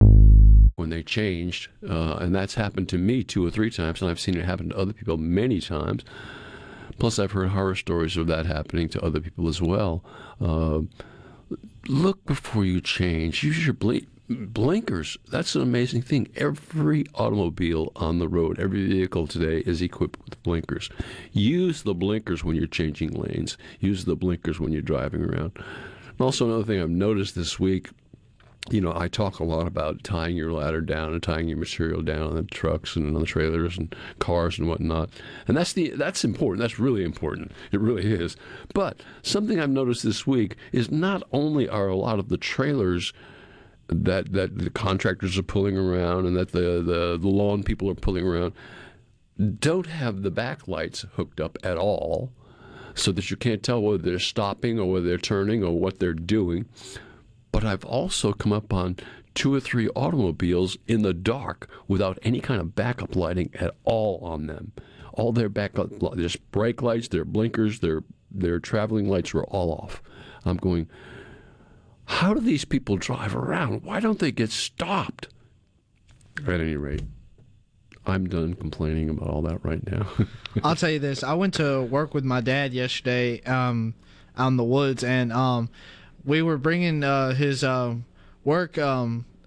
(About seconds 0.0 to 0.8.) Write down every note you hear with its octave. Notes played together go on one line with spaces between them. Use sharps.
G#1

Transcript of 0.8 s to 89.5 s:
when they changed. Uh, and that's happened to me two or three times, and I've seen it happen to other people many times. Plus, I've heard horror stories of that happening to other people as well. Uh, look before you change. Use your blinkers. That's an amazing thing. Every automobile on the road, every vehicle today is equipped with blinkers. Use the blinkers when you're changing lanes. Use the blinkers when you're driving around. And also, another thing I've noticed this week you know, I talk a lot about tying your ladder down and tying your material down on the trucks and on the trailers and cars and whatnot. And that's the that's important. That's really important. It really is. But something I've noticed this week is not only are a lot of the trailers that that the contractors are pulling around and that the the, the lawn people are pulling around don't have the backlights hooked up at all so that you can't tell whether they're stopping or whether they're turning or what they're doing but I've also come up on two or three automobiles in the dark without any kind of backup lighting at all on them. All their backup, their brake lights, their blinkers, their their traveling lights were all off. I'm going. How do these people drive around? Why don't they get stopped? At any rate, I'm done complaining about all that right now. I'll tell you this. I went to work with my dad yesterday um, out in the woods, and um, we were bringing uh, his uh, work um,